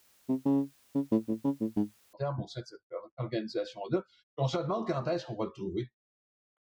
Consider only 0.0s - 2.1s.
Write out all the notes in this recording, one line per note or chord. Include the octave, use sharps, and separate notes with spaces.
C3
C#3
C#3
A2
A2
C#3
A2
G#2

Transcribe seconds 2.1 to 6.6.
terme au sein de cette organisation-là. On se demande quand est-ce qu'on va le trouver.